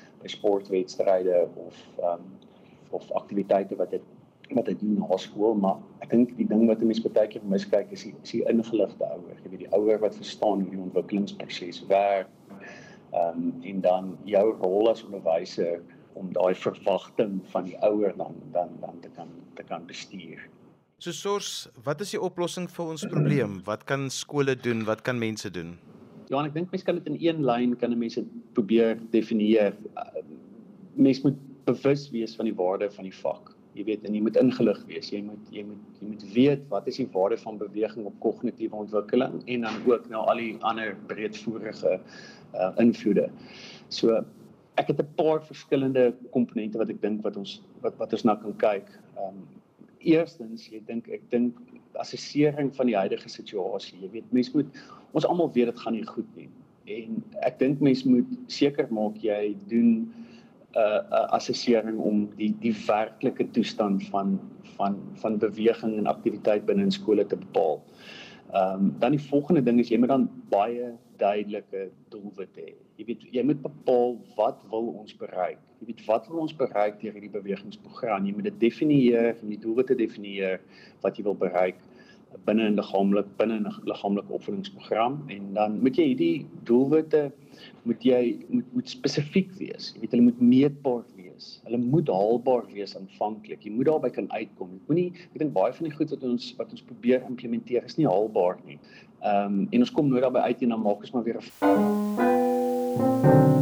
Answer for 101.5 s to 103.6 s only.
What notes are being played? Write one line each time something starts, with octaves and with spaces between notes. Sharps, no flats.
D4 B4 D#5 F5 F#5 C6
G#3
B3 F4 B4 G5
A#2 C4
B2 D3 D#3 F#3 C4 D4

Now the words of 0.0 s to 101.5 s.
by sportwedstryde of ehm um, of aktiwiteite wat dit wat dit doen na skool maar ek dink die ding wat 'n mens baie keer miskyk is die, is die ingeligte ouer jy weet die ouer wat verstaan hoe die ontwikkelingsproses werk ehm um, en dan jou rol as onderwyser om daai verwagting van die ouer dan dan dan te kan te kan bestuur. So sors, wat is die oplossing vir ons probleem? Wat kan skole doen? Wat kan mense doen? Ja, ek dink mense kan dit in een lyn kan mense probeer definieer. Mense moet bewus wees van die waarde van die vak. Jy weet, en jy moet ingelig wees. Jy moet jy moet jy moet weet wat is die waarde van beweging op kognitiewe ontwikkeling en dan ook nou al die ander breedvoerige uh, invloede. So ek het 'n paar verskillende komponente wat ek dink wat ons wat wat ons na kan kyk. Ehm um, eerstens, jy dink ek dink assessering van die huidige situasie. Jy weet mense moet ons almal weet dit gaan nie goed nie. En ek dink mense moet seker maak jy doen 'n uh, assessering om die die werklike toestand van van van beweging en aktiwiteit binne in skole te bepaal. Ehm um, dan die volgende ding is jy moet dan baie duidelike doelwitte hê. Jy weet jy moet bepaal wat wil ons bereik. Jy weet wat wil ons bereik deur hierdie bewegingsprogram? Jy moet dit definieer en die doelwitte definieer wat jy wil bereik. Binne 'n liggaamlik binne 'n liggaamlike opvoedingsprogram en dan moet jy hierdie doelwitte moet jy moet moet spesifiek wees. Jy weet hulle moet meetbaar wees. Hulle moet haalbaar wees aanvanklik. Jy moet daarby kan uitkom. Jy moenie ek dink baie van die goed wat ons wat ons probeer implementeer is nie haalbaar nie. Ehm um, en ons kom nooit daarby uit en dan maak ons maar weer 'n